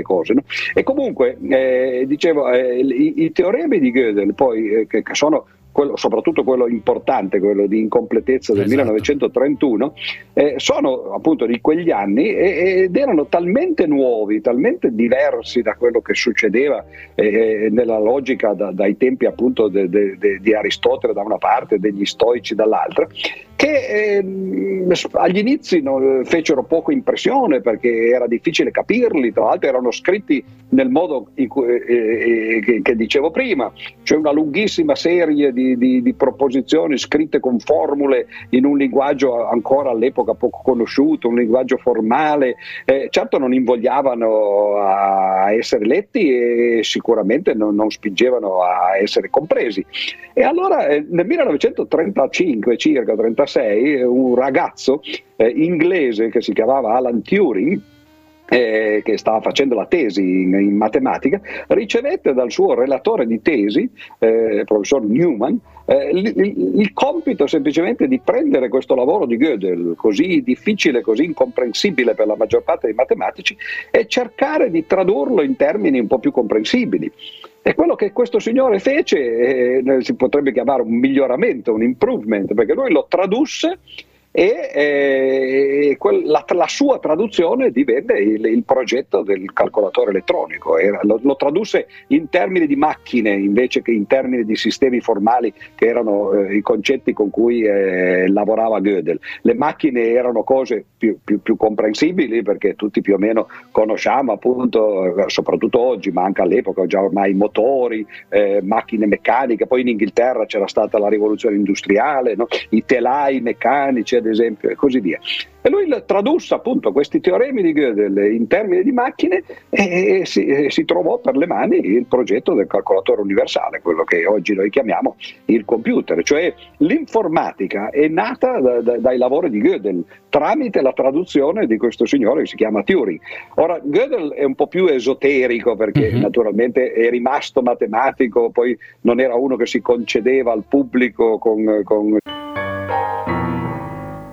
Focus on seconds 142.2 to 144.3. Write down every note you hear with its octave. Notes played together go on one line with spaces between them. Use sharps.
D4 F#7
G2 D5 C#6 G#6 C#7
A#4 C5 D#5 G5 G#5
F2 B2 E4 A#5 C#6 B6
G#1